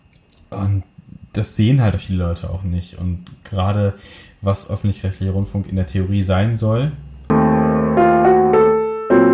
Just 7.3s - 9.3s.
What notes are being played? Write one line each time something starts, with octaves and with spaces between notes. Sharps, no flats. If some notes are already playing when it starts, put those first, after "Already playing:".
Already playing: D#2 D#3 A3 C4
F4
F#4
A4
A#2 F#3 C4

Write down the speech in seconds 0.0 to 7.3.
und das sehen halt viele Leute auch nicht. Und gerade was öffentlich-rechtlicher Rundfunk in der Theorie sein soll,